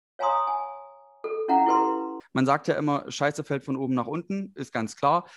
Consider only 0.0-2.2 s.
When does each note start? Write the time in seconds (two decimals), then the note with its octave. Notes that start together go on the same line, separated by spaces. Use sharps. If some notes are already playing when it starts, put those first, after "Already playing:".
0.19 C#5 F5 G#5 A#5 C6 D#6
0.47 G#5
1.24 A4
1.48 C#4 E4 F5 F#5 A#5
1.66 E4 G4 A4 B4 A#5 C6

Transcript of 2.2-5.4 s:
Man sagt ja immer, Scheiße fällt von oben nach unten, ist ganz klar.